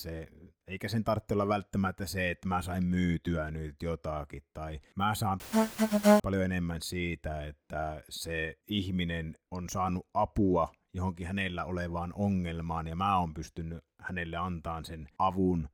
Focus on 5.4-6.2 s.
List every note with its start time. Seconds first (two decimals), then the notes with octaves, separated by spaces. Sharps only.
5.53 A3
5.79 A3
5.91 G#3
6.04 G#3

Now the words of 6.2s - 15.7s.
paljon enemmän siitä, että se ihminen on saanut apua johonkin hänellä olevaan ongelmaan ja mä oon pystynyt hänelle antaa sen avun.